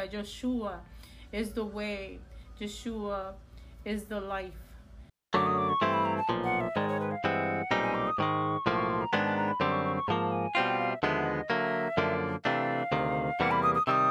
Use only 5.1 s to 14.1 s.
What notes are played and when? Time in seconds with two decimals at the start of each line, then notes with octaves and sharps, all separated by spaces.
5.34 F#2 D3 F#3 A3 D6
5.46 D#6
5.58 D6
5.69 C#6
5.81 G2 E3 A3 C4 E4 C6
5.93 B5
6.05 A#5
6.17 A5
6.29 B1 A#2 F3
6.44 F#5
6.60 E5
6.76 G#2 D#3 G#3 D5
6.88 C#5
7.00 B4
7.11 F5
7.24 G2 E3 G#3 C4 F#5
7.71 B1 A#2 G3 C4 D#4 G#5
7.83 G#5
7.94 D6
8.07 D#6
8.18 G#2 D#3 G#3 C#6
8.65 B1 A2 F3 A#3 C6
8.77 C#6
8.89 C6
9.01 A#5
9.12 G#2 D#3 G#3 B3 D4 A5
9.25 A5
9.36 A#5
9.48 B5
9.60 F#2 D3 G3 C4 C6
9.72 C#6
9.85 C#6
9.96 C#6
10.08 G#2 F3 A#3 A5
10.32 G#5
10.55 B2 G3 C4 F4 G5
10.66 G5
10.79 F5
10.90 E5
11.03 D#2 D3 F3 G#3 B3 E5
11.25 D#5
11.50 D3 F#3 A#3 E5
11.97 F#2 D3 F3 A#3 D4
12.44 C3 E3 A3 D4 F5
12.92 D2 C3 D#3
13.39 E2 C3 E3 G3 A#3 F#5
13.51 B5
13.63 D#6
13.75 D#6
13.87 C3 D#3 G3 D#6 E6